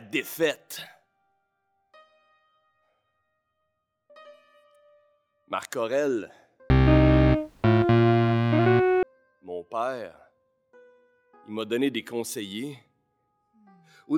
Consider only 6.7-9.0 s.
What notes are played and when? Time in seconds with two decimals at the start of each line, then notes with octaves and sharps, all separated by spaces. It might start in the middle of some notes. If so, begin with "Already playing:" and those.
Already playing: C2 C3
6.87 D#4
7.64 A2 F4
7.89 A#2
8.52 D#4
8.59 F4
8.66 F#4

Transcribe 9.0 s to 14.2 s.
mon père, il m'a donné des conseillers. Au